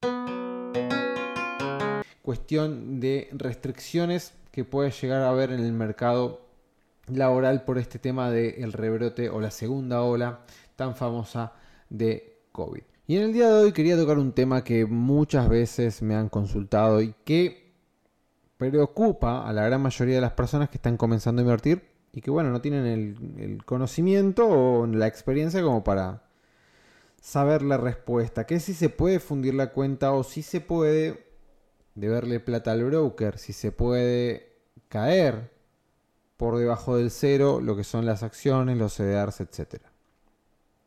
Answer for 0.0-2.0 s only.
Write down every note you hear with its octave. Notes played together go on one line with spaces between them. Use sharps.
B3
F#3
B2
C#4
F4
F4
C#3
G#3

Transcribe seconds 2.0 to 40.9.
cuestión de restricciones que puede llegar a haber en el mercado laboral por este tema del rebrote o la segunda ola tan famosa de COVID. Y en el día de hoy quería tocar un tema que muchas veces me han consultado y que preocupa a la gran mayoría de las personas que están comenzando a invertir y que bueno, no tienen el, conocimiento o la experiencia como para saber la respuesta. Que si se puede fundir la cuenta o si se puede deberle plata al broker, si se puede caer por debajo del cero lo que son las acciones, los CDRs, etc.